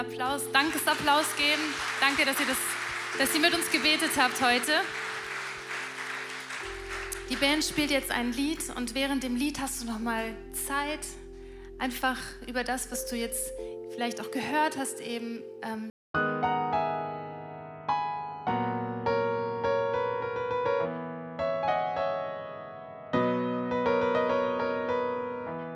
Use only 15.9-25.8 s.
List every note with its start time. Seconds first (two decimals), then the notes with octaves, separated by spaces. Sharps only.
16.14 D#3 G#3 B3 D#6 F#6
16.43 F#5 A#5
16.72 E5 G#5
17.89 G#5 B5
18.47 A#2 F#3 B3 F#5 A#5
19.06 A#4 C#5
19.64 A#4 C#5
19.94 B4
20.22 A#4
20.36 B4
20.51 B4
20.65 A#4 C#5
20.80 E3 B3
21.39 C#5 E5
21.63 G#5
21.68 D#5 F#5
21.96 C#5 E5
23.13 B2 F#3 B3 B4 D#5
23.71 B4
23.86 A#4 C#5
24.01 B4
24.15 B4 D#5
24.29 A#4 C#5
24.59 A#4 C#5
24.89 B4
25.46 E3 B3